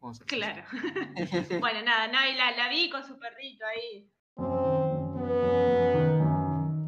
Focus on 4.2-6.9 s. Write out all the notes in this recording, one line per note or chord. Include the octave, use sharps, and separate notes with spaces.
F#2 C4
D#3
F#2
F#2 B3
F#2
F#2
D#3
F#2
D#3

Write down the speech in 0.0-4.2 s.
claro. bueno, nada, Navi la, la, vi con su perrito ahí.